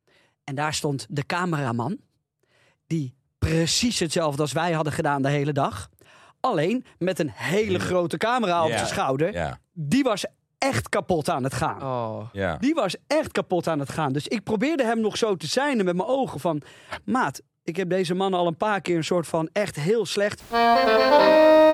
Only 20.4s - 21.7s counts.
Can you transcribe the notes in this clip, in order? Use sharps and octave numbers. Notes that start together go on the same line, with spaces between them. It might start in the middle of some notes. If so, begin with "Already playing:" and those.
A#3
C4
A3
C4
D4
G3 C4 D#4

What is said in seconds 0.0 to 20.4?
En daar stond de cameraman. Die precies hetzelfde als wij hadden gedaan de hele dag. Alleen met een hele grote camera op Ja. zijn schouder. Ja, Die was echt kapot aan het gaan. Oh. ja. Die was echt kapot aan het gaan. Dus ik probeerde hem nog zo te zijn met mijn ogen van... Maat, ik heb deze man al een paar keer een soort van echt heel slecht